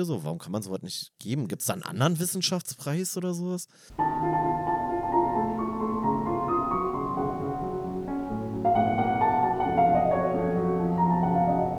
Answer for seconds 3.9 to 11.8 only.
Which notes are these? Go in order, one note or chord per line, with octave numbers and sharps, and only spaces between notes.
D#3 A5
F4
A5
F4
F4 A5
F4
A5
F4 A#5
A3 A5
F4 C#6
A3 C6
C#3 A#5
F4 C6
F4 D#6
F#3 C#6
C#3 C6
C#3 F#5
C#3
F#3
F#3
C#4
A2
F#3
F5
A2 F#5
A#3 F#5
A#3 A5
F#3 A5
F#5
F2
F5
F2
D#5
F#3 C#5
F2
F#3
F3
F3 A#5
A5
C#3 F#5
F5
F#2 D#5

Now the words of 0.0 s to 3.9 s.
So, warum kann man sowas nicht geben? Gibt es da einen anderen Wissenschaftspreis oder sowas?